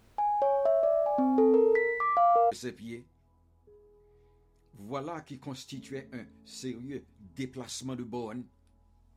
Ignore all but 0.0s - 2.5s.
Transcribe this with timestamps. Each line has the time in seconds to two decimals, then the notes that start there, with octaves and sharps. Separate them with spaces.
0.18 G#5
0.42 C#5
0.65 E5
0.83 D5
1.06 G#5
1.18 C4
1.38 A4
1.54 A#4
1.75 B6
2.00 D6
2.17 F5
2.36 A#4